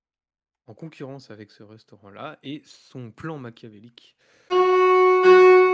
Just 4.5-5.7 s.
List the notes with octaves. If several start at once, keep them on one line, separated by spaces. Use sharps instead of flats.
F#4
F#4